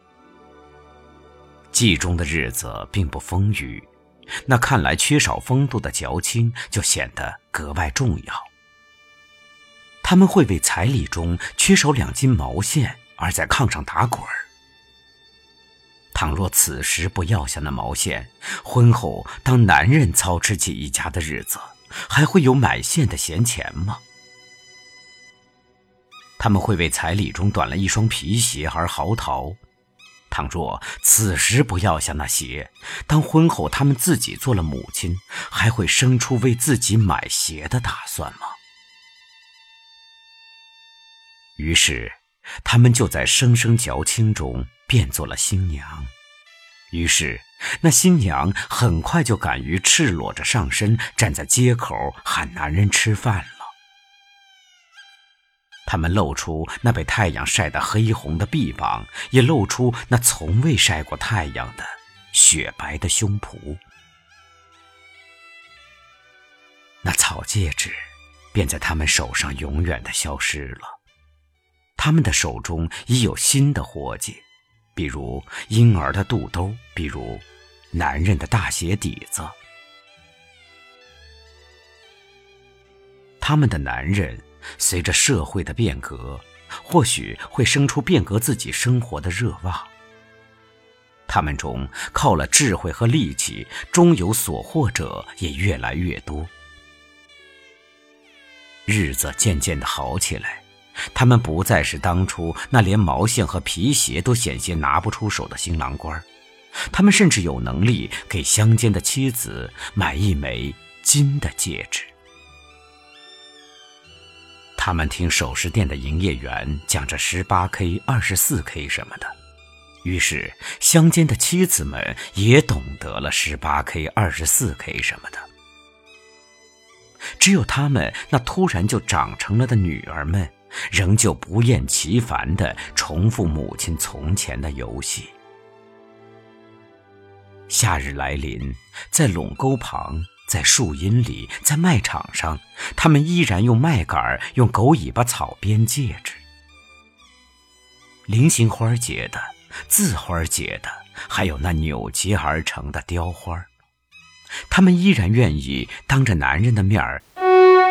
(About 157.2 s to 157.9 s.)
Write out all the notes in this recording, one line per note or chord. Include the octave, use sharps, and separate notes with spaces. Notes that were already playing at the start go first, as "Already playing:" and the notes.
F#4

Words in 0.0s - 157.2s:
季中的日子并不丰裕，那看来缺少风度的矫情就显得格外重要。他们会为彩礼中缺少两斤毛线而在炕上打滚儿。倘若此时不要下那毛线，婚后当男人操持起一家的日子，还会有买线的闲钱吗？他们会为彩礼中短了一双皮鞋而嚎啕。倘若此时不要下那鞋，当婚后他们自己做了母亲，还会生出为自己买鞋的打算吗？于是，他们就在声声矫情中变作了新娘。于是，那新娘很快就敢于赤裸着上身站在街口喊男人吃饭了。他们露出那被太阳晒得黑红的臂膀，也露出那从未晒过太阳的雪白的胸脯。那草戒指便在他们手上永远的消失了。他们的手中已有新的活计，比如婴儿的肚兜，比如男人的大鞋底子。他们的男人随着社会的变革，或许会生出变革自己生活的热望。他们中靠了智慧和力气，终有所获者也越来越多。日子渐渐的好起来。他们不再是当初那连毛线和皮鞋都险些拿不出手的新郎官，他们甚至有能力给乡间的妻子买一枚金的戒指。他们听首饰店的营业员讲着十八 K、二十四 K 什么的，于是乡间的妻子们也懂得了十八 K、二十四 K 什么的。只有他们那突然就长成了的女儿们。仍旧不厌其烦地重复母亲从前的游戏。夏日来临，在垄沟旁，在树荫里，在麦场上，他们依然用麦秆、用狗尾巴草编戒指。菱形花结的，字花结的，还有那扭结而成的雕花。他们依然愿意当着男人的面